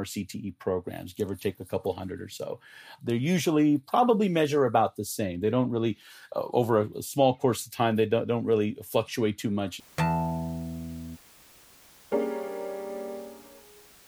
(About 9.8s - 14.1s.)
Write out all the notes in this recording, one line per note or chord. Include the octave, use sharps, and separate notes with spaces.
E2 A5
G3 A#3 C#4 D4 G#4